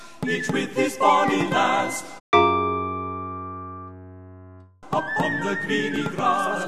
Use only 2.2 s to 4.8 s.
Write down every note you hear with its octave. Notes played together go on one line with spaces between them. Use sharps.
F#2 F4 G#4 F5 A#5 D6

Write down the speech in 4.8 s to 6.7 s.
upon the greeny grass.